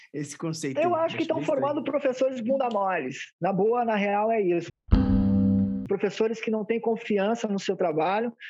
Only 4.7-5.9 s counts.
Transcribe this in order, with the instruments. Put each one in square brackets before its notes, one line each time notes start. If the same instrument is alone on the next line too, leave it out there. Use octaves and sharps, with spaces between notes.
[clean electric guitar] B1 G2 [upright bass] C4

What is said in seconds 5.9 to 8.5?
Professores que não têm confiança no seu trabalho,